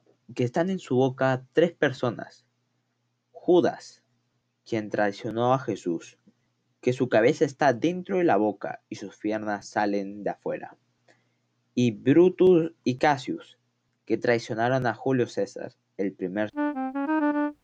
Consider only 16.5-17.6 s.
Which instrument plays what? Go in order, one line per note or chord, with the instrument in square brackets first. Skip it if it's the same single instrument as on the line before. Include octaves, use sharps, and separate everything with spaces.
[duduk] D4
C4
C#4
D#4
D4
D4